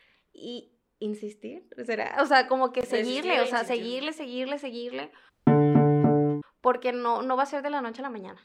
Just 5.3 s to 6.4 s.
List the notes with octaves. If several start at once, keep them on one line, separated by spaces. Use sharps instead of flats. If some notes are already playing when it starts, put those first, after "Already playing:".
D3
D3
D3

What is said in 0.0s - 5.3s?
y insistir, ¿será? O sea, como que seguirle, o sea, seguirle, seguirle, seguirle,